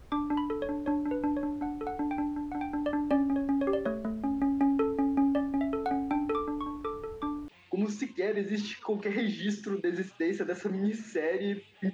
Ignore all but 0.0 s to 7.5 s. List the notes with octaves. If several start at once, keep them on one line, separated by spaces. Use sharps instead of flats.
D4 D6
D4
B5
A4
C#5
D4
D4 C#5
D4
B4
D4
C#5
D4
D4 F#5
A4
F#5
D4
G5
D4
D4
D4 F#5
G5
D4
D5
D4
C#4 D5
C#4
C#5
C#4
C#5
G4
D5
A3 C#5
A3
C#4
C#4
C#4
A4
C#4
C#4
C#4 D5
C#4
E5
A4
F#5
C#4
D4 G5
A4
D6
D4
C#6
D4
A4 D6
A4
D4 D6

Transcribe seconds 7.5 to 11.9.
Como sequer existe qualquer registro da existência dessa minissérie em